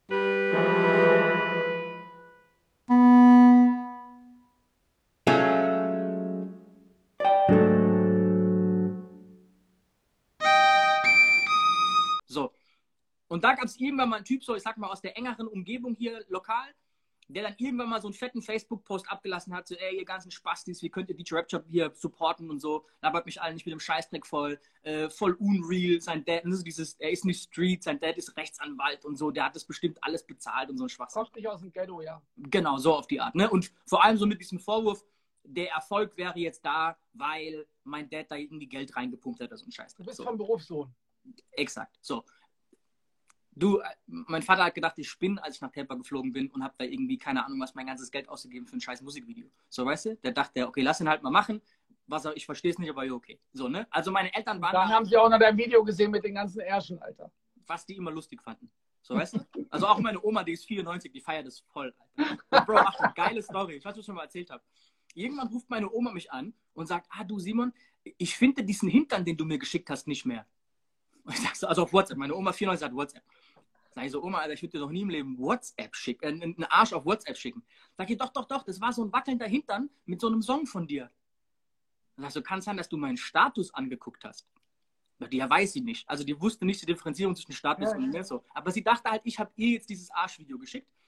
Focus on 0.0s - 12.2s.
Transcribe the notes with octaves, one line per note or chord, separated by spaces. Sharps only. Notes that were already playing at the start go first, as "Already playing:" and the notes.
G3 B4
E3 F3 G#3
B3
F#3 G#3 A3 C#4 F4
D5 G5
G#2 F#3 A3 D4 A4
D#5 G5
D7
D#6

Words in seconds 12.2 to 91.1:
So. Und da gab es irgendwann mal einen Typ, so, ich sag mal, aus der engeren Umgebung hier lokal, der dann irgendwann mal so einen fetten Facebook-Post abgelassen hat, so, ey, ihr ganzen Spastis, wie könnt ihr DJ Rapture hier supporten und so, labert mich allen nicht mit dem Scheißdreck voll, äh, voll unreal, sein Dad, also dieses, er ist nicht Street, sein Dad ist Rechtsanwalt und so, der hat das bestimmt alles bezahlt und so ein Schwachsinn. Kommt nicht aus dem Ghetto, ja. Genau, so auf die Art, ne? Und vor allem so mit diesem Vorwurf, der Erfolg wäre jetzt da, weil mein Dad da irgendwie Geld reingepumpt hat, so ein Scheißdreck. Du bist so. vom Berufssohn. Exakt, so. Du, äh, mein Vater hat gedacht, ich spinne, als ich nach Tampa geflogen bin und habe da irgendwie, keine Ahnung, was mein ganzes Geld ausgegeben für ein scheiß Musikvideo. So, weißt du? Der dachte, okay, lass ihn halt mal machen. Was ich verstehe es nicht, aber okay. So, ne? Also meine Eltern waren Dann da, haben sie auch noch dein Video gesehen mit den ganzen Ärschen, Alter. was die immer lustig fanden. So, weißt du? Also auch meine Oma, die ist 94, die feiert das voll, Alter. Und Bro, Achtung, geile Story. Ich weiß, was ich schon mal erzählt habe. Irgendwann ruft meine Oma mich an und sagt, ah, du Simon, ich finde diesen Hintern, den du mir geschickt hast, nicht mehr. Und ich sag so, also auf WhatsApp. Meine Oma 94 hat WhatsApp. Sag ich so, Oma, Alter, ich würde dir doch nie im Leben WhatsApp schicken, äh, einen Arsch auf WhatsApp schicken. Sag ich, doch, doch, doch, das war so ein wackelnder Hintern mit so einem Song von dir. Und sag so, kann es sein, dass du meinen Status angeguckt hast? Na, Die weiß sie nicht. Also die wusste nicht die Differenzierung zwischen Status Ja, und ja. so. Aber sie dachte halt, ich habe ihr jetzt dieses Arschvideo geschickt.